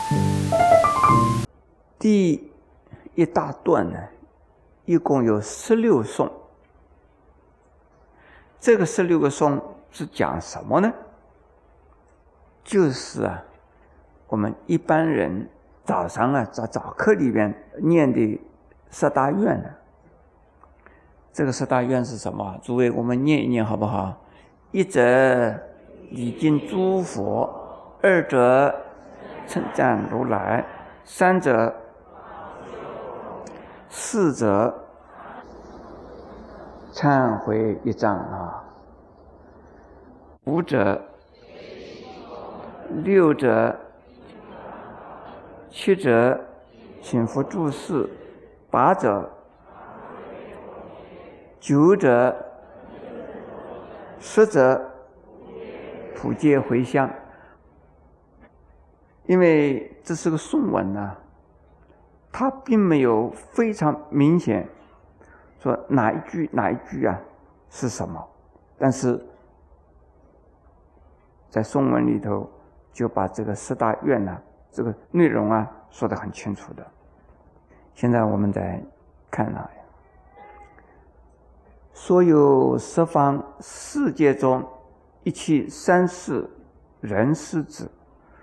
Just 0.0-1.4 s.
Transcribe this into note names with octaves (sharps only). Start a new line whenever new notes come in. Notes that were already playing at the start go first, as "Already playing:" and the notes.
Already playing: A5
G2 D3
E5
F5
E5
D6
C6
D6
C2 A#2 C6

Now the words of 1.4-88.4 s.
第一大段呢，一共有十六颂。这个十六个颂是讲什么呢？就是啊，我们一般人早上啊在早课里边念的十大愿呢。这个十大愿是什么？诸位，我们念一念好不好？一则礼敬诸佛，二者称赞如来，三者四则忏悔一丈啊，五者。六者，七者，请佛注释；八者，九者，十者，普皆回向。因为这是个宋文呐，它并没有非常明显说哪一句哪一句啊是什么，但是在宋文里头。就把这个四大愿呢，这个内容啊说得很清楚的。现在我们再看啊，所有十方世界中一切三世人世子，